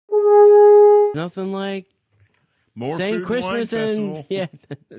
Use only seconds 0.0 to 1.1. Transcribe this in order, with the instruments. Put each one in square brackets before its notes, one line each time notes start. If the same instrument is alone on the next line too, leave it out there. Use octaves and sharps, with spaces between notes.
[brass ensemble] G#4